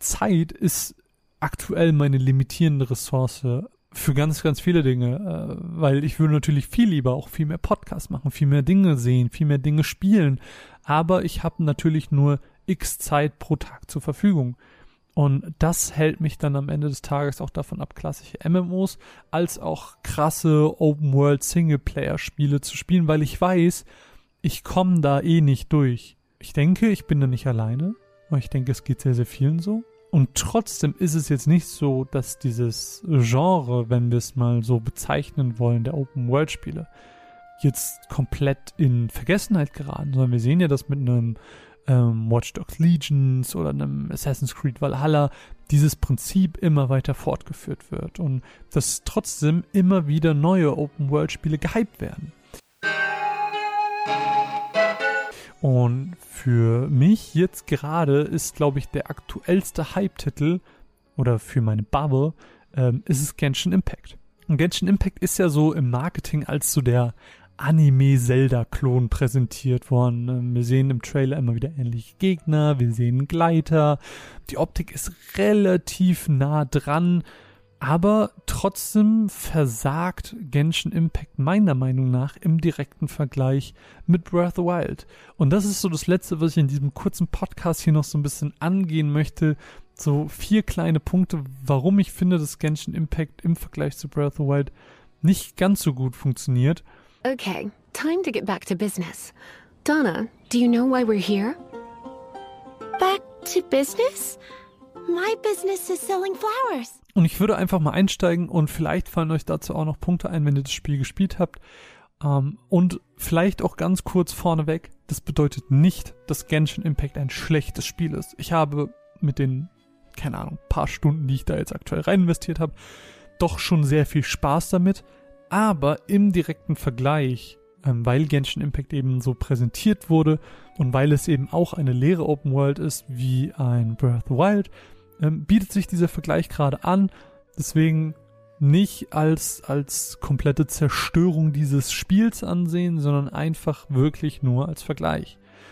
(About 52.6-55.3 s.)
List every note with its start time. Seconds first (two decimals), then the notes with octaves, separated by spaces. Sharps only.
52.83 D#3 G3 G#3 G6
53.09 G#5
53.53 G#4
54.06 C3 G#3
54.74 G#2 G3 B4 E5
55.00 C4 A4 F#6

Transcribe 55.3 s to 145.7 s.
Und für mich jetzt gerade ist, glaube ich, der aktuellste Hype-Titel oder für meine Bubble ähm, ist es Genshin Impact. Und Genshin Impact ist ja so im Marketing als so der Anime-Zelda-Klon präsentiert worden. Ähm, wir sehen im Trailer immer wieder ähnliche Gegner, wir sehen Gleiter. Die Optik ist relativ nah dran, aber trotzdem versagt Genshin Impact meiner Meinung nach im direkten Vergleich mit Breath of the Wild. Und das ist so das Letzte, was ich in diesem kurzen Podcast hier noch so ein bisschen angehen möchte so vier kleine Punkte, warum ich finde, dass Genshin Impact im Vergleich zu Breath of the Wild nicht ganz so gut funktioniert. Okay, time to get back to business. Donna, do you know why we're here? Back to business? My business is selling flowers. Und ich würde einfach mal einsteigen und vielleicht fallen euch dazu auch noch Punkte ein, wenn ihr das Spiel gespielt habt. Um, ähm, und vielleicht auch ganz kurz vorneweg, das bedeutet nicht, dass Genshin Impact ein schlechtes Spiel ist. Ich habe mit den keine Ahnung, paar Stunden, die ich da jetzt aktuell rein investiert habe, doch schon sehr viel Spaß damit. Aber im direkten Vergleich, ähm, weil Genshin Impact eben so präsentiert wurde und weil es eben auch eine leere Open World ist wie ein Breath of Wild, ähm, bietet sich dieser Vergleich gerade an. Deswegen nicht als, als komplette Zerstörung dieses Spiels ansehen, sondern einfach wirklich nur als Vergleich.